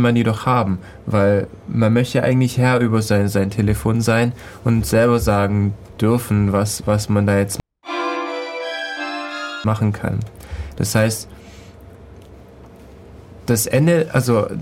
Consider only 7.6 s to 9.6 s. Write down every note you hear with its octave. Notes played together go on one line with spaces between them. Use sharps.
D4 E4 F4 B4 G5 D6
B4 E5 D7
E5 G5 G6 G#6
D4 F4 F5 E6
D#6 F6 G#6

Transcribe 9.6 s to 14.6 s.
machen kann. Das heißt, das Ende, also